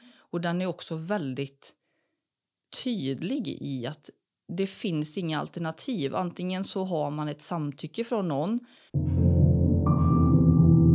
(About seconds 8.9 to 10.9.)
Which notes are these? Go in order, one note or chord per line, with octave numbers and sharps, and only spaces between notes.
F1
F2 D3 A3
F1
F2 D3 A3
E1 D6
E2 C3 E3
E1
E2 C3 E3